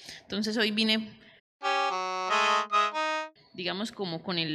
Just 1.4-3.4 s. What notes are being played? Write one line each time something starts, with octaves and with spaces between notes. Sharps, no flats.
C#4 G4
F#3
G#3 A3 D#5
G#3 E5 D#6
D#4